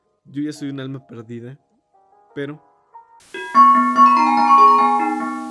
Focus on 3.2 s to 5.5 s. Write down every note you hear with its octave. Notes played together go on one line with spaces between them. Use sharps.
F#4
B3 C#6
B3
B3 C#6
B5
D#4 A#5
G#5
B3 A#5
C#6
G#4 C#6
A#5
B3 G#5
D#4
B3